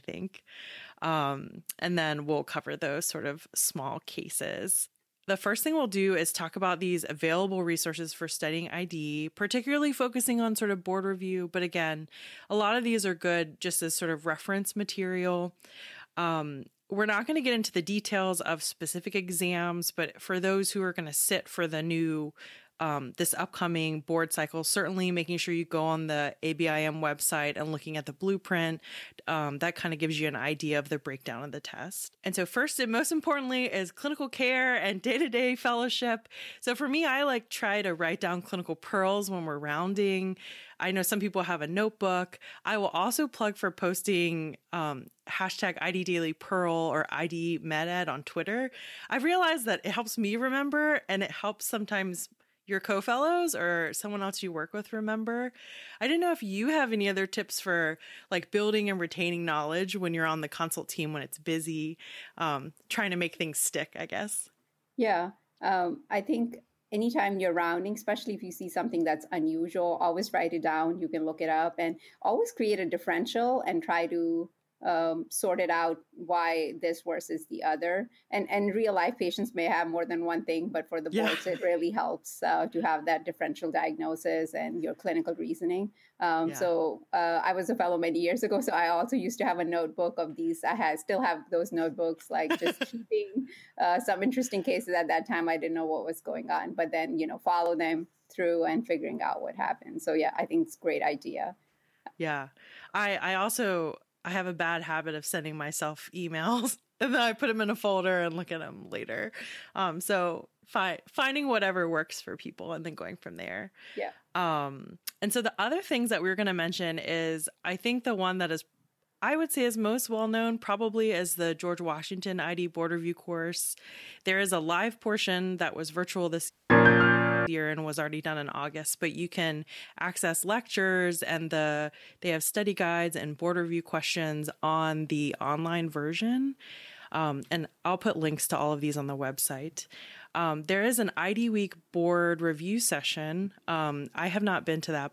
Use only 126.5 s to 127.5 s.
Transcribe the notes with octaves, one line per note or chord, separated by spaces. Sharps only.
A#2 F3 A#3 C#4 G#6
G6
F6